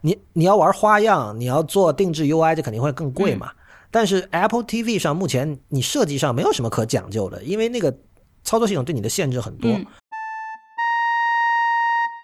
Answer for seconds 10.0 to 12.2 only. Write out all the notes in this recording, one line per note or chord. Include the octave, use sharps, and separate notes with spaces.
A5
A#5